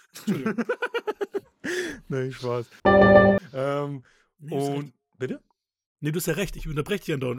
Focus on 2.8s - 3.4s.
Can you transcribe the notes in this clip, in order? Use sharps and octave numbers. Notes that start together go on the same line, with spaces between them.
G3 D5
D5
G3
D5